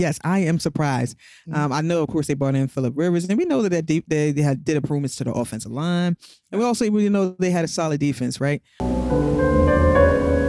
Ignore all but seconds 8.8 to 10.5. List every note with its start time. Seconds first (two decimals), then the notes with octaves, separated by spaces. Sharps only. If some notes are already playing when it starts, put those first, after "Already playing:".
Already playing: B1 B2 G3
8.89 C4
9.10 D3 B4
9.31 D#2
9.38 C5
9.53 E1
9.67 C5 D5
9.73 F#3
9.95 C#3 B4 C#5
10.16 D#2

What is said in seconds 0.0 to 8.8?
Yes, I am surprised. Um, I know, of course, they brought in Philip Rivers, and we know that they deep, they, they had did improvements to the offensive line, and we also we know they had a solid defense, right?